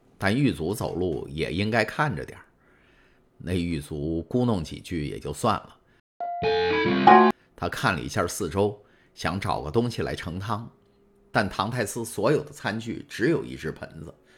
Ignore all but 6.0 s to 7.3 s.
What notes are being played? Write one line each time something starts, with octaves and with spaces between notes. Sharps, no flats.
F5
F2 A4 G#5
D#4 B5
G3 C4 F4 F5
F3 A3 F#4 G#5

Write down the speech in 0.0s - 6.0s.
但狱卒走路也应该看着点儿。那狱卒咕哝几句也就算了，